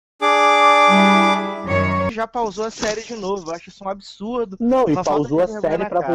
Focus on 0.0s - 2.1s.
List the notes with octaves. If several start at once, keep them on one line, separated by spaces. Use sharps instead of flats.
D4 G#4 D6
G3 E4
F#2 D#3 C#5